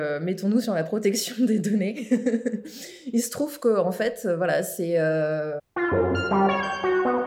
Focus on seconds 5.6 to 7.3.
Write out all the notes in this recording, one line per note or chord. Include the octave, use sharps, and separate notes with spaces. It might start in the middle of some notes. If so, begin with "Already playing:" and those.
F4
F#2
F6
G3
C#5
G6
F#4
B3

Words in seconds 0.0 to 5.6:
mettons-nous sur la protection des données. il se trouve que en fait voilà c'est